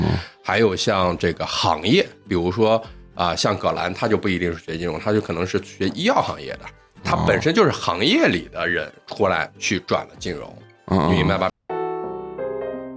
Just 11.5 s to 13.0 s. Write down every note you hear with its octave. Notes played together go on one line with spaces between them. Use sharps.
E3 F#4 A4
C2
C3 G#4 C5
C5 D#5
C4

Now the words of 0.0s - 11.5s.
还有像这个行业，比如说啊、像葛兰，他就不一定是学金融，他就可能是学医药行业的，他本身就是行业里的人出来去转了金融。嗯你明白吧？